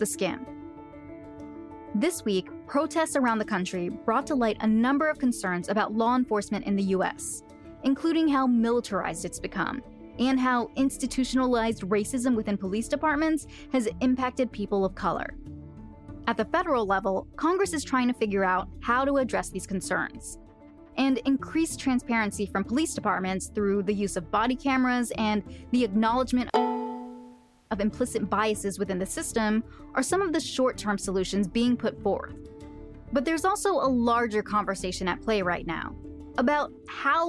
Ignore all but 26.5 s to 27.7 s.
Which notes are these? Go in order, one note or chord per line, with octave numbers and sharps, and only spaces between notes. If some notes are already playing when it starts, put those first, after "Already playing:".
B3 A4